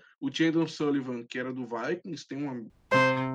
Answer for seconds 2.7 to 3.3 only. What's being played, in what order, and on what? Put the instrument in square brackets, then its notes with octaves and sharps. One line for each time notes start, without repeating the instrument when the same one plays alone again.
[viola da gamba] C3 [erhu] C5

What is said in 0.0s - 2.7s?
o Chandon Sullivan, que era do Vikings, tem uma,